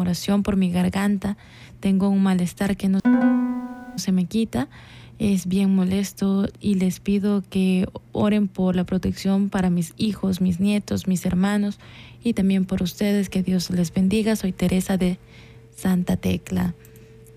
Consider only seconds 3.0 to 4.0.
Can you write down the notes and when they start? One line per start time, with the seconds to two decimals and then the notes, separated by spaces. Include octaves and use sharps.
3.05 B3
3.13 C4
3.21 B3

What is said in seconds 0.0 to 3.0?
oración por mi garganta tengo un malestar que no